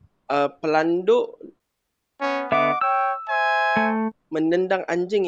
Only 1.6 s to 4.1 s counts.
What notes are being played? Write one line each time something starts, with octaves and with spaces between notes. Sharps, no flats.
B3 C#4
D3 B3 D#5 E5 F#5 D6
C#5 G5 E6
C5 E5 G#5
A3